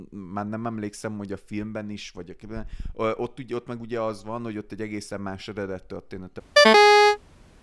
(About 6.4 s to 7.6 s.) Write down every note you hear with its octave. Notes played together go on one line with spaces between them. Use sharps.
D5
A3
G#4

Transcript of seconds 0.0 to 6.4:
már nem emlékszem, hogy a filmben is, vagy a. Ö, Ott, ugye, ott meg ugye az van, hogy ott egy egészen más eredet története